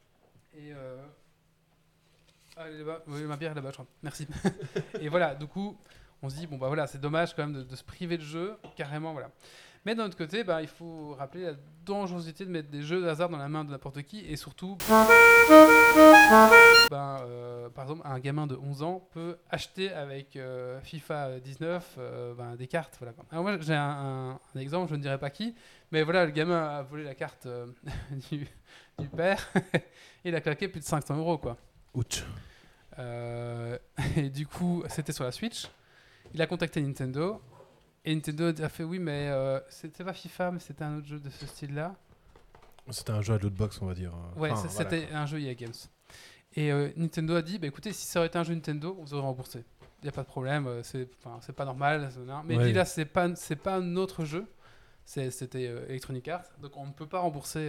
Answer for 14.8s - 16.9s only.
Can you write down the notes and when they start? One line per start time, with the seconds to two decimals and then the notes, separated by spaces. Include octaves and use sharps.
14.89 A3
15.09 A#4
15.50 D#4
15.68 A#4
15.95 D#4
16.13 G#5
16.30 A3
16.51 A#4
16.73 F6